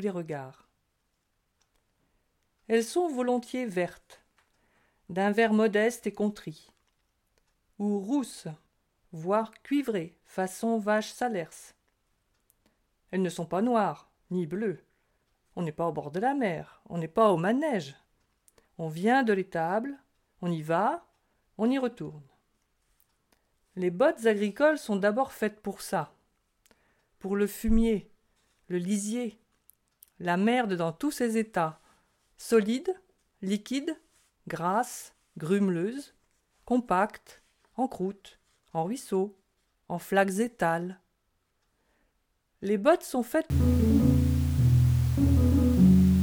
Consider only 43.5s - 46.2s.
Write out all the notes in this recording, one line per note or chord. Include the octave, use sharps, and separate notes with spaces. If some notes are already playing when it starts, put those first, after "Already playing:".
Already playing: E2 C#3
B3
A3
C#4
E2 C#3 B3
E2 B2
E2 B2 C#4
B3
C#4
B3
E2 C#3 F#3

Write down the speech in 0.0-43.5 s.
les regards. Elles sont volontiers vertes, d'un vert modeste et contrit, ou rousses, voire cuivrées, façon vache salers. Elles ne sont pas noires, ni bleues. On n'est pas au bord de la mer, on n'est pas au manège. On vient de l'étable, on y va, on y retourne. Les bottes agricoles sont d'abord faites pour ça, pour le fumier, le lisier, la merde dans tous ses états, solide, liquide, grasse, grumeleuse, compacte, en croûte, en ruisseau, en flaques étales. Les bottes sont faites